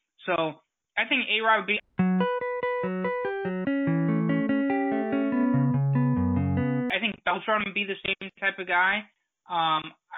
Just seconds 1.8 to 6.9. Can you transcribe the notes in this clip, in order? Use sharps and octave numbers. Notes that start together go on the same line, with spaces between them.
F#3
B4
B4
B4
F#3
B4
G4
F#3
C#4
E3
A3
C#4
C#4
G4
A3
C#4
B3
C#3
C#3
B3
F#2
C#3
B3